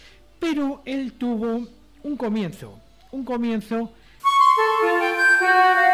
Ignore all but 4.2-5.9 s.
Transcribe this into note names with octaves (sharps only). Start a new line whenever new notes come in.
C#6
C6
A4
F4
G5
G6
F#4
F5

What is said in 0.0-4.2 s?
Pero él tuvo un comienzo, un comienzo